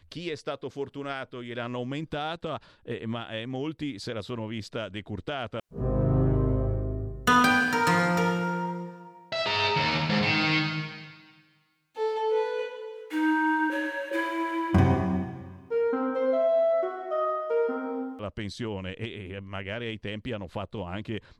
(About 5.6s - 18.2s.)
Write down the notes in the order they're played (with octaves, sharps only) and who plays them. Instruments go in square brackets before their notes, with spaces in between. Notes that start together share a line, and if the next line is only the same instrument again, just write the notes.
[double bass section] G#1 C3
[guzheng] B3
G5
A#4
F3
A#4
[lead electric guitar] E5
G#4 A#5
D#2
G#2
D#3
[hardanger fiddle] A4
B4
[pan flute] D#4
C#5
E4
[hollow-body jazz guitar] F#2 C3
[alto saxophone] A#4
C4
C5
E5
F#4
D#5
A#4
C4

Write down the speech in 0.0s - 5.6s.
Chi è stato fortunato gliel'hanno aumentata, eh, ma eh, molti se la sono vista decurtata